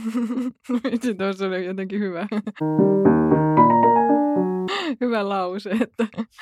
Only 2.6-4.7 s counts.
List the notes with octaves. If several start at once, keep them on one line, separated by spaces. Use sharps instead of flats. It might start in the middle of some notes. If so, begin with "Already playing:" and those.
Already playing: D#3
G3
D#2
D#3
A#2 B5
A#5
A#3 A#5
G#5
D4
F#3